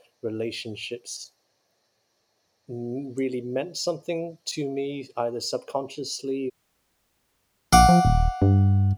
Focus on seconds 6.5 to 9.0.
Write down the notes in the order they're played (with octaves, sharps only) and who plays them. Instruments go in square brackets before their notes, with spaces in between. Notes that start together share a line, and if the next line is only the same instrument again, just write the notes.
[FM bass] A#1 [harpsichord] F5 F#5 D6
[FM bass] F3
D#1
G2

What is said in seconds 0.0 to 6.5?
relationships really meant something to me either subconsciously